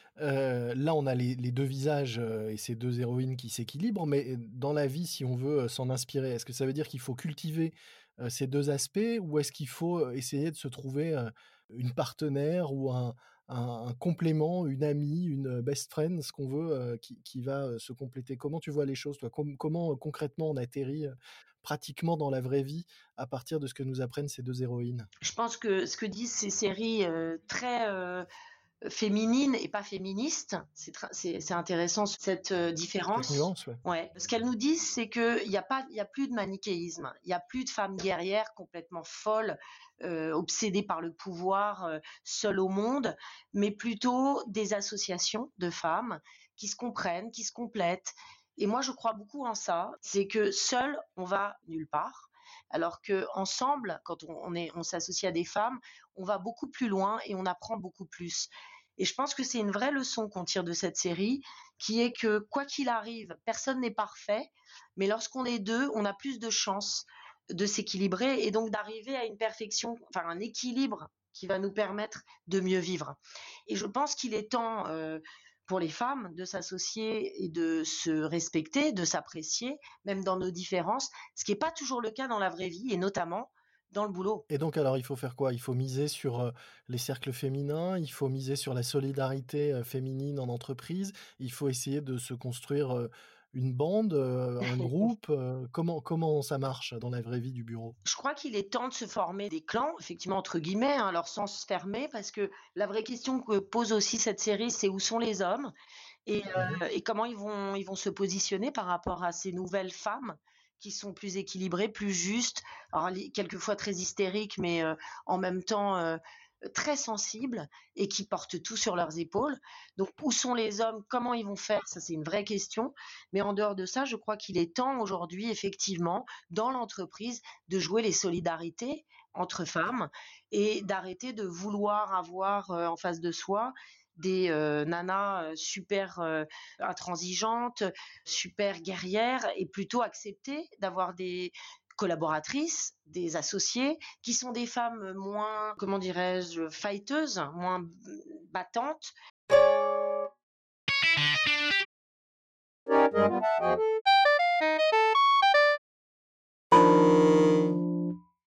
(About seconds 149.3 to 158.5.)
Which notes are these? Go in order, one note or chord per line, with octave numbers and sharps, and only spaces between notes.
G#3 C#5 D5
C#5
E4
D3
D#5
D4
G4
C#4 D#4 G4 A#4 C#5 D5
G2 G3 G#3 G#4 A#4 D#5
A#2 G3 B3 F4
E5 F#5 A5
E2 F3 F#4 G#4 D#5 G5
A4
G5
D5
F5
D#4
D#5
A4
C#6
G5
D5
D#3 F3 D4 B5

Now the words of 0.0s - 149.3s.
là on a les deux visages et ces deux héroïnes qui s'équilibrent, mais dans la vie, si on veut s'en inspirer, est-ce que ça veut dire qu'il faut cultiver ces deux aspects ou est-ce qu'il faut essayer de se trouver une partenaire ou un, un, complément, une amie, une best friend, ce qu'on veut, euh, qui, qui, va euh, se compléter? Comment tu vois les choses, toi? Comment euh, concrètement on atterrit pratiquement dans la vraie vie à partir de ce que nous apprennent ces deux héroïnes? Je pense que ce que disent ces séries très féminine et pas féministe. C'est intéressant cette euh, différence. Nuance, ouais. Ce qu'elles nous disent, c'est qu'il n'y a pas, il y a plus de manichéisme. Il n'y a plus de femmes guerrières complètement folles, euh, obsédées par le pouvoir, euh, seules au monde, mais plutôt des associations de femmes qui se comprennent, qui se complètent. Et moi, je crois beaucoup en ça. C'est que seul, on va nulle part alors que ensemble, quand on, est, on s'associe à des femmes, on va beaucoup plus loin et on apprend beaucoup plus. Et je pense que c'est une vraie leçon qu'on tire de cette série, qui est que quoi qu'il arrive, personne n'est parfait, mais lorsqu'on est deux, on a plus de chances de s'équilibrer et donc d'arriver à une perfection, enfin un équilibre qui va nous permettre de mieux vivre. Et je pense qu'il est temps euh, pour les femmes de s'associer et de se respecter, de s'apprécier, même dans nos différences, ce qui n'est pas toujours le cas dans la vraie vie et notamment dans le boulot. Et donc alors il faut faire quoi? Il faut miser sur euh, les cercles féminins, il faut miser sur la solidarité euh, féminine en entreprise, il faut essayer de se construire euh, une bande, euh, un groupe euh, comment, comment ça marche dans la vraie vie du bureau? Je crois qu'il est temps de se former des clans, effectivement, entre guillemets, hein, leur sens fermé, parce que la vraie question que pose aussi cette série, c'est où sont les hommes et, euh, et, comment ils vont, ils vont se positionner par rapport à ces nouvelles femmes qui sont plus équilibrées, plus justes, alors quelquefois très hystériques, mais en même temps très sensibles et qui portent tout sur leurs épaules. Donc où sont les hommes? Comment ils vont faire? Ça c'est une vraie question. Mais en dehors de ça, je crois qu'il est temps aujourd'hui effectivement dans l'entreprise de jouer les solidarités entre femmes et d'arrêter de vouloir avoir euh, en face de soi des euh, nanas euh, super intransigeantes, super guerrières et plutôt accepter d'avoir des collaboratrices, des associés, qui sont des femmes moins, comment dirais-je, fighteuses, moins battantes